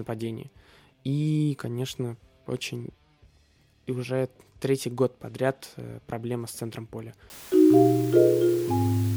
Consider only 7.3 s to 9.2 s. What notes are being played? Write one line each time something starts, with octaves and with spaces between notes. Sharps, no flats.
D#4 F#4
B2 G4 F5
F4 G#4 A4 B4 D#5
F4
G#2 C4 G#5
G#2